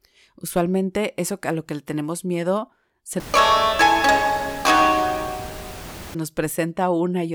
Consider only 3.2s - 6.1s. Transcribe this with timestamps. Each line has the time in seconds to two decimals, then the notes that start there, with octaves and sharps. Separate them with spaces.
3.34 G#3 A3 C#5 D5
3.79 E4 A4 G#5
4.04 G#3 C#4
4.65 F#3 D#4 F#4 G4